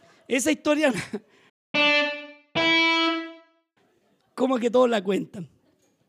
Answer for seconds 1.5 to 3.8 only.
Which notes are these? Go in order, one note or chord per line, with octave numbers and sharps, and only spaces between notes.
D4
E4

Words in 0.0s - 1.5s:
esa historia